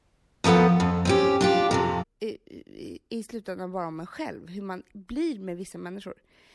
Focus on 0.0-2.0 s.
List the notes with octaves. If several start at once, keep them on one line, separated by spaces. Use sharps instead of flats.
D#2 F3 B3 A4 F#5
F2
C4 C#4 G4
D4 F4 G4
F2 C3 F3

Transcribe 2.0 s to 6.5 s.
i, i, i slutändan bara om en själv, hur man blir med vissa människor.